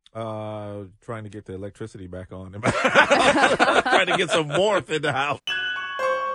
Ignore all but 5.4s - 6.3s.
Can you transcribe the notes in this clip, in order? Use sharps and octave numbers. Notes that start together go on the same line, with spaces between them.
F#6 G#6 E7 F#7
C#6
C5 C#6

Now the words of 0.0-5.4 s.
Uh, trying to get the electricity back on. trying to get some warmth in the house.